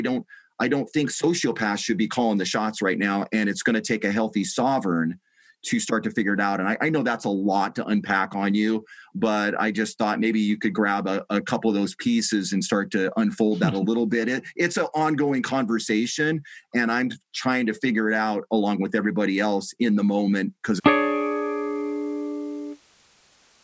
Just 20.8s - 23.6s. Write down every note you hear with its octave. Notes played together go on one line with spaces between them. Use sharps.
D4 G#4 C#5 D5